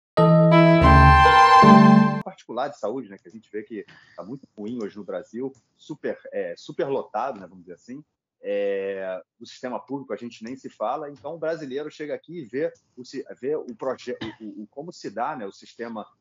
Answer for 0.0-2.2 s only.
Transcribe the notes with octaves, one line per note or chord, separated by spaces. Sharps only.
E3 A4 D#5
E4
D2 C#3 G5 A5 C6
A#4 B4
D3 G3 A3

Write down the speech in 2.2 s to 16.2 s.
particular de saúde, né, que a gente vê que está muito ruim hoje no Brasil, super, é, super lotado, né, vamos dizer assim. É, do sistema público a gente nem se fala, então o brasileiro chega aqui e vê o, vê o projeto, o, o, como se dá né, o sistema